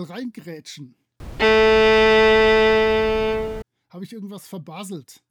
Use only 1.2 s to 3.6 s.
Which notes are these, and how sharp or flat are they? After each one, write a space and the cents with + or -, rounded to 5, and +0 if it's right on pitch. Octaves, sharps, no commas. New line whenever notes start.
A3 -5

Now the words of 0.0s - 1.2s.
reingrätschen?